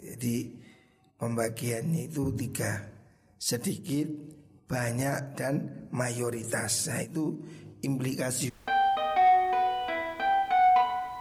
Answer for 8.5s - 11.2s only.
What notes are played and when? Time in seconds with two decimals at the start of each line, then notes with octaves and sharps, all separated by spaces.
8.68 G5
8.97 D#5
9.16 F#4
9.53 B4
9.88 E4
10.20 G5
10.50 F#5
10.76 B5